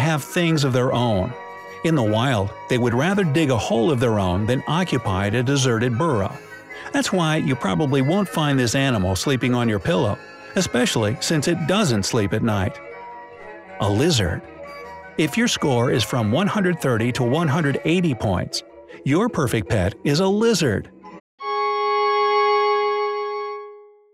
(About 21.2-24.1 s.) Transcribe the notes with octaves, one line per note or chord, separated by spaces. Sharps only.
G#4 C#6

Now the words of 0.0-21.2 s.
have things of their own. In the wild, they would rather dig a hole of their own than occupy a deserted burrow. That's why you probably won't find this animal sleeping on your pillow, especially since it doesn't sleep at night. A lizard. If your score is from 130 to 180 points, your perfect pet is a lizard.